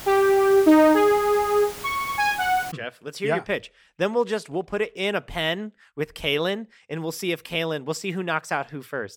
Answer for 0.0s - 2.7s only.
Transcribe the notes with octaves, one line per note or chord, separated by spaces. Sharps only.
G4
D#4
G#4
C#6
G#5
F#5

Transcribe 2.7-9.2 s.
Mm, Jeff let's hear yeah. your pitch then we'll just we'll put it in a pen with Kalen and we'll see if Kalen we'll see who knocks out who first